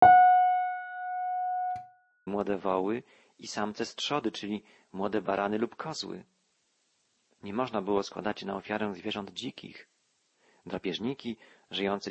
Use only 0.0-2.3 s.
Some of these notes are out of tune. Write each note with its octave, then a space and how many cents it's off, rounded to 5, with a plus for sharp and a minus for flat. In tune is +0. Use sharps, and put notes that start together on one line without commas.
F#5 -25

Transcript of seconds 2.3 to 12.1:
młode woły, i samce strzody, czyli młode barany lub kozły. Nie można było składać na ofiarę zwierząt dzikich. Drapieżniki, żyjące